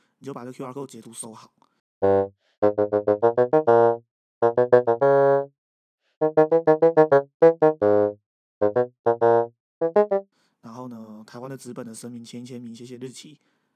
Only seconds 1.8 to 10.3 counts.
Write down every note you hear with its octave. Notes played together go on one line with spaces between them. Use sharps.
G2
G#2
G#2
G#2
G#2
A#2
B2
D#3
A#2
A#2
B2
B2
A#2
C#3
D#3
D#3
E3
D#3
E3
D#3
C#3
E3
D#3
G#2
G#2
B2
A#2
A#2
E3
G#3
G3